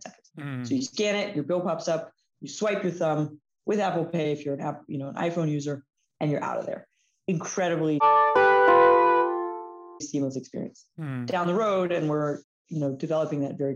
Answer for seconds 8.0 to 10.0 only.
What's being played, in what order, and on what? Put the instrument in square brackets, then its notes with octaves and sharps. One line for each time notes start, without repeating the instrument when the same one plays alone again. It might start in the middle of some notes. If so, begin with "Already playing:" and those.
Already playing: [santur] A4 [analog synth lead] D5
[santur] G4 [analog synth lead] B4
[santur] F4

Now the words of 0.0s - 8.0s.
seconds. Mm. So you scan it, your bill pops up, you swipe your thumb with Apple Pay if you're an app, you know, an iPhone user, and you're out of there. Incredibly